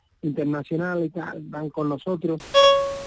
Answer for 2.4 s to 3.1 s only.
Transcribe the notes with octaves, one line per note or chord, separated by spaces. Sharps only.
C#5